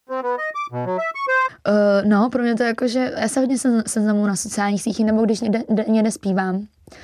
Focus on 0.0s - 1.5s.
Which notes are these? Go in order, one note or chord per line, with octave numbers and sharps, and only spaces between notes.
C4
B3
D#5
D6
B2
F#3
E5
C#6
C5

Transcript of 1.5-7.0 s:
uh, no, pro mě to je jako, že já se hodně seznamu na sociálních sítích, nebo když někde, někde zpívám,